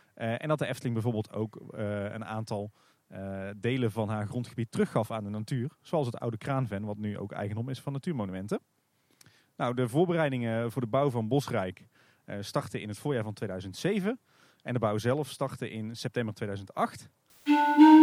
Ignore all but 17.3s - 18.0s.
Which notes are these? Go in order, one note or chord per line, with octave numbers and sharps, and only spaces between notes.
D4
D#4